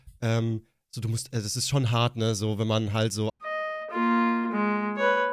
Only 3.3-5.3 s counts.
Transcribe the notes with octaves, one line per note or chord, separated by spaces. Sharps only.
D#5
A#3 F4
G#3
B4 C#5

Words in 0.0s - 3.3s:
ähm, so du musst, äh, das ist schon hart, ne, so wenn man halt so